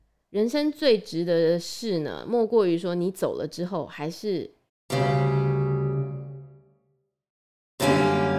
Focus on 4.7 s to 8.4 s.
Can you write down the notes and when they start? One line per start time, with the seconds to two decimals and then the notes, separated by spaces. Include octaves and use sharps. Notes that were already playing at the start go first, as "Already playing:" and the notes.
4.90 D2 C#3 G3
7.80 F#2 D3 G3 A#3 C#4